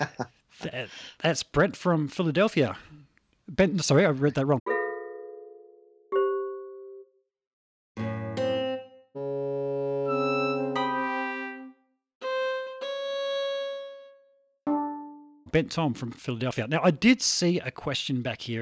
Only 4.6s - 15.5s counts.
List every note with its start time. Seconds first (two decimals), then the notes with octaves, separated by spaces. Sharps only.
4.66 F4 G#4 A4 B4 E5 F5
6.12 G4 C5
7.97 F#2 A2
8.37 C4
9.15 C#3
10.08 C4 E6
10.75 G4 G5 B5 D#6
12.21 C5
12.81 C#5
14.67 D4